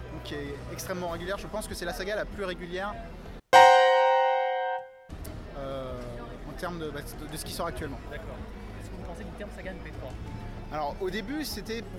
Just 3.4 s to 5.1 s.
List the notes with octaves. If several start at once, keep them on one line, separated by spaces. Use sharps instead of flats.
C5 F#5 G5 A#5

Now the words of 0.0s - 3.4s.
qui est extrêmement régulière. Je pense que c'est la saga la plus régulière